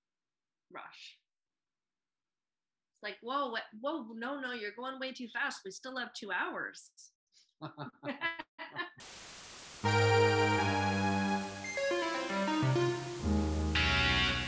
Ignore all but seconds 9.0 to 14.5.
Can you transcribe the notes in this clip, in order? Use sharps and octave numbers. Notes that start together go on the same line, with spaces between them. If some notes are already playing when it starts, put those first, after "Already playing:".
G#2 A#4 G5 D7
G2 G#5
C7
C#5
F4
E4
C4
G3
D#4
C3
F4
D#2 G#3
B1 F#3 C#4